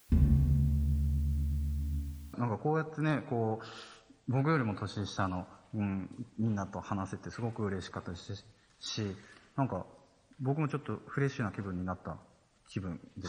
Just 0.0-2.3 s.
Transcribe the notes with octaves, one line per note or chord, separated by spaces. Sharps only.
D2 C#3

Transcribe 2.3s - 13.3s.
なんかこうやってね、こう、僕よりも年下の、うん、みんなと話せてすごく嬉しかったし、しなんか、僕もちょっとフレッシュな気分になった気分です。